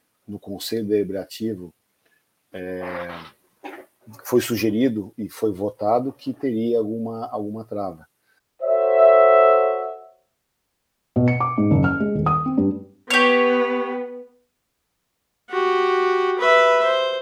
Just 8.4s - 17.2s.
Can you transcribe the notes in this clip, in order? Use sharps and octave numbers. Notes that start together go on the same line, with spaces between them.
F#4 A4 C5 C#5 E5
B2
C#7
D6
G#2
F#1
F6
G#3
D#1
D#6
C4
G2
B3 G4 C#5
F#4 G4
B4 E5
C5